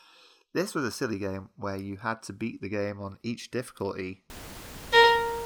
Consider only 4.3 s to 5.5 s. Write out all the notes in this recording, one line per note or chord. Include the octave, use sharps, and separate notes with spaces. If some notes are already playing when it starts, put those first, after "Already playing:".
A#4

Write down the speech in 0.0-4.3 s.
this was a silly game where you had to beat the game on each difficulty